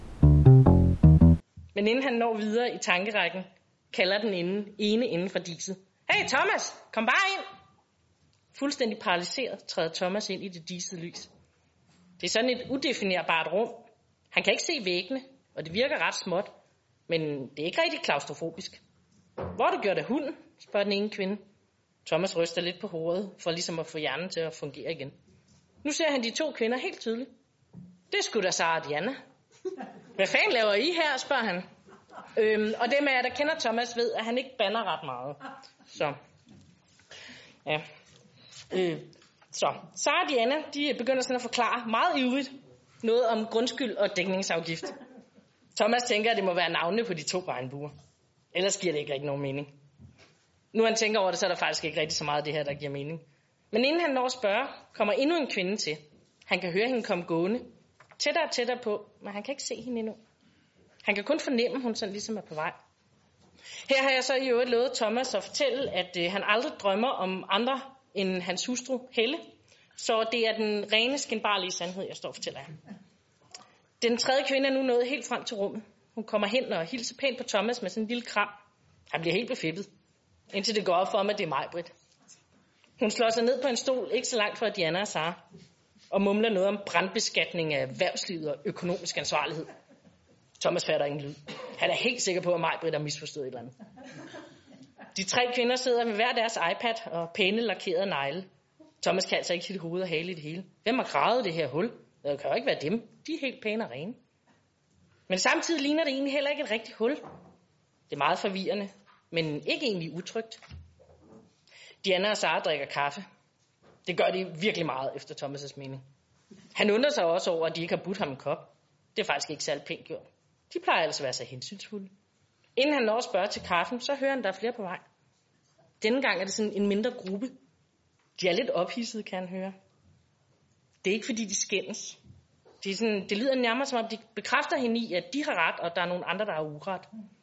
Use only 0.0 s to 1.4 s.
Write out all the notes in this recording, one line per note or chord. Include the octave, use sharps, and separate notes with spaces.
D2
C3
F1
D#2
E2